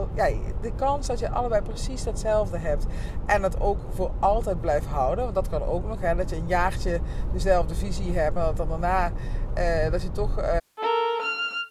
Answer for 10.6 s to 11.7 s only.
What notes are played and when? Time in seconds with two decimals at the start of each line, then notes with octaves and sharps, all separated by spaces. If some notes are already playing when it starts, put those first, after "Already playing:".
10.78 A4 A#4
11.22 F6